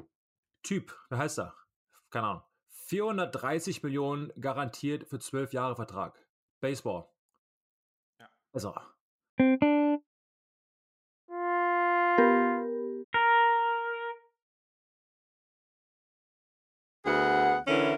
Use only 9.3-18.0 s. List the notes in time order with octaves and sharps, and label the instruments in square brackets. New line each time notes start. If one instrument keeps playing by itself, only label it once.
[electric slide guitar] C4
D4
[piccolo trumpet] F4
[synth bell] B3 G4 A#4
[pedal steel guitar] A#4
[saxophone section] D2 B3 G#4 F#5
D3 E3 C#4 E4 A#4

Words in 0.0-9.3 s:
Typ, wer heißt er? Keine Ahnung. 430 Millionen garantiert für zwölf Jahre Vertrag. Baseball. Ja. Also,